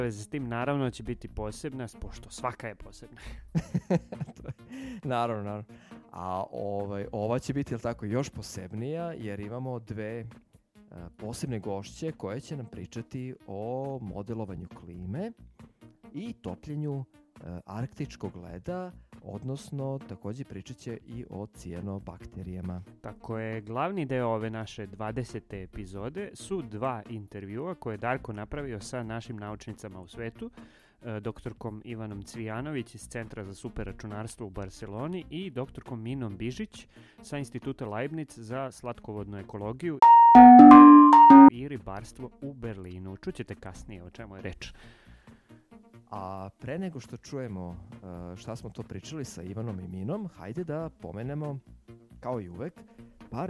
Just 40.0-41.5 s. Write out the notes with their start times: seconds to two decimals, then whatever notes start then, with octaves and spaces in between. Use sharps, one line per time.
40.02 A#5
40.35 B3 F#5
40.59 D4
40.71 C6 D6
41.13 A#5
41.30 C#4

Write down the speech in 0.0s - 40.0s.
veze s tim, naravno će biti posebna, pošto svaka je posebna. To je- naravno, naravno. A ovaj, ova će biti, jel tako, još posebnija, jer imamo dve uh, posebne gošće koje će nam pričati o modelovanju klime i topljenju uh, arktičkog leda, odnosno takođe pričat će i o cijenobakterijama. Tako je, glavni deo ove naše 20. epizode su dva intervjua koje je Darko napravio sa našim naučnicama u svetu, e, doktorkom Ivanom Cvijanović iz Centra za superračunarstvo u Barceloni i doktorkom Minom Bižić sa Instituta Leibniz za slatkovodnu ekologiju